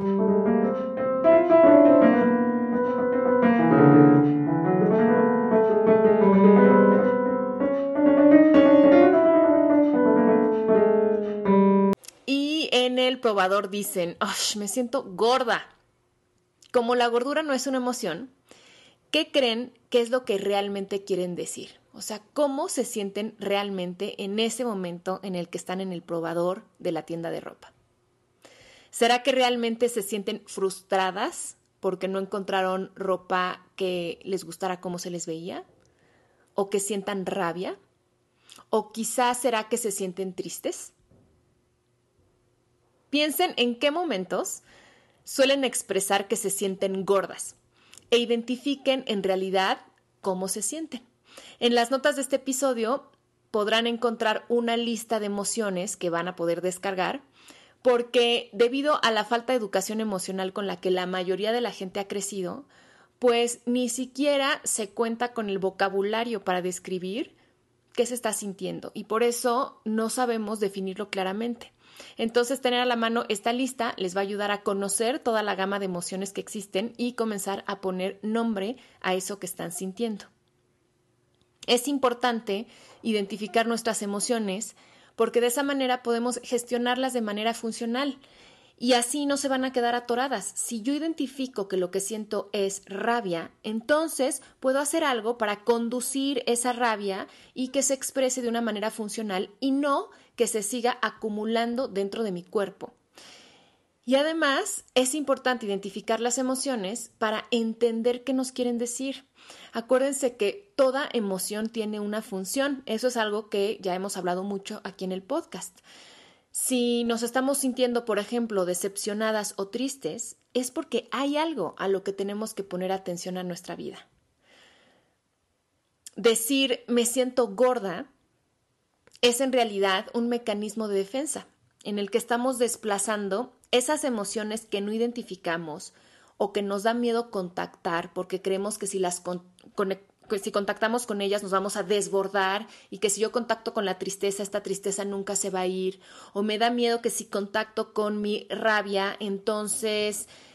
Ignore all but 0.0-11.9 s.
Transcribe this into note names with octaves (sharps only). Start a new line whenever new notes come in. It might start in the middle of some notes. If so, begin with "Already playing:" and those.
Already playing: G3
A3
G#3
A#3
C4
C4
E4
F4
E4
C#4
D4
C4
A#3
B3
A#3
B3
C4
B3
C4
B3
A#3
E3
C#3
D3
D3
E3
F#3
G#3
A3
A#3
B3
A3
A3
G#3
A3
G#3
G3
G3
G#3
B3
C4
B3
C4
B3
C4
C4
C#4
D4
C#4
D4
D#4
C#4
D4
C#4
F4
F#4
E4
E4
D#4
D4
D#4
D4
B3
A3
A#3
A3
A3
G#3
G3